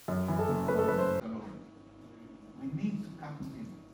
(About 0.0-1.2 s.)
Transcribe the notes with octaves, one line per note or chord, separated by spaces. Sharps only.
F#2
E3
A4
F#1
A3 B4
A4
F#2 B4
C5